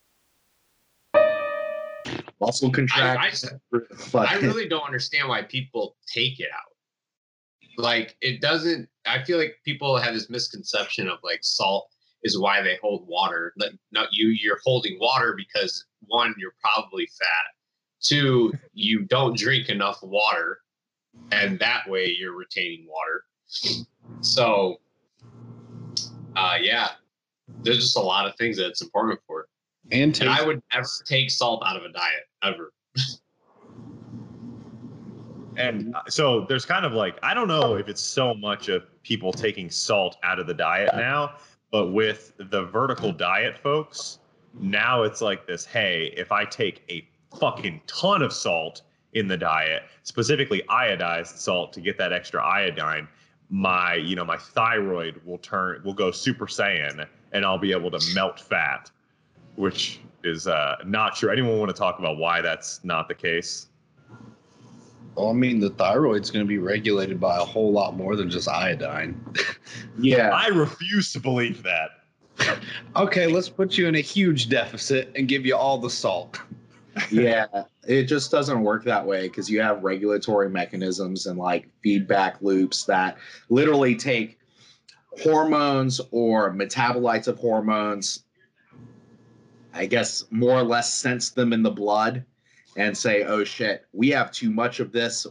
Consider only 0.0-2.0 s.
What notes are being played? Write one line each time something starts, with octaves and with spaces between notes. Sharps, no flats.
D5 D#5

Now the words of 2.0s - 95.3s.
Muscle I, I, contraction. I really don't understand why people take it out. Like it doesn't. I feel like people have this misconception of like salt is why they hold water. Like not you. You're holding water because one, you're probably fat. Two, you don't drink enough water, and that way you're retaining water. So, uh, yeah, there's just a lot of things that it's important for. And And I would never take salt out of a diet ever. And uh, so there's kind of like I don't know if it's so much of people taking salt out of the diet now, but with the vertical diet folks, now it's like this, hey, if I take a fucking ton of salt in the diet, specifically iodized salt to get that extra iodine, my, you know, my thyroid will turn will go super saiyan and I'll be able to melt fat, which is uh not true. Anyone want to talk about why that's not the case? well, I mean, the thyroid's going to be regulated by a whole lot more than just iodine. Yeah. I refuse to believe that. okay, let's put you in a huge deficit and give you all the salt. yeah. It just doesn't work that way because you have regulatory mechanisms and like feedback loops that literally take hormones or metabolites of hormones, I guess more or less sense them in the blood and say, oh shit, we have too much of this.